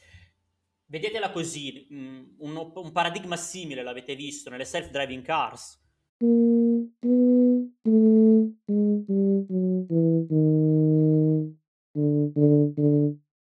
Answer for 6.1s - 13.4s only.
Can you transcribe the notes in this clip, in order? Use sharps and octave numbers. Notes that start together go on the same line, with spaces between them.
A#3
B3
A3
G#3
G3
F#3
E3
D#3
D3
D3
D3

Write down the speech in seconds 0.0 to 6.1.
Vedetela così, mm, un, un paradigma simile l'avete visto nelle self-driving cars,